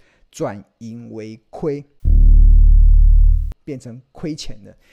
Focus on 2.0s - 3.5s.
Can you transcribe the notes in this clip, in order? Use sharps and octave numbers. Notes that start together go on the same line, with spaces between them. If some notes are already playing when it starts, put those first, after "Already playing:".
D1